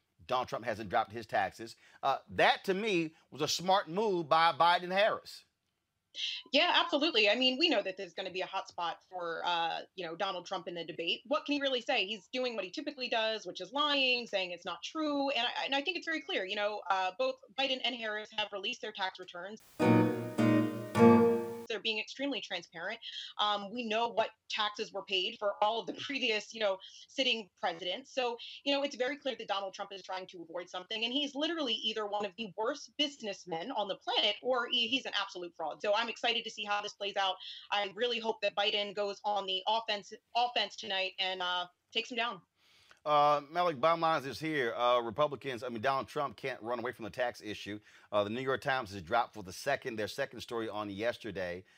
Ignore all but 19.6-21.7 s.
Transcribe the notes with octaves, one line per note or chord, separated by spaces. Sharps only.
A#2 F#3 B3 D#4
A#2 G#3 D#4
G#2 F3 A#3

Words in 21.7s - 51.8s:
They're being extremely transparent. Um, we know what taxes were paid for all of the previous, you know, sitting presidents. So, you know, it's very clear that Donald Trump is trying to avoid something. And he's literally either one of the worst businessmen on the planet or he, he's an absolute fraud. So I'm excited to see how this plays out. I really hope that Biden goes on the offense offense tonight and uh, takes him down. Uh, Malik Baumans is here. Uh, Republicans, I mean, Donald Trump can't run away from the tax issue. Uh, the New York Times has dropped for the second, their second story on yesterday.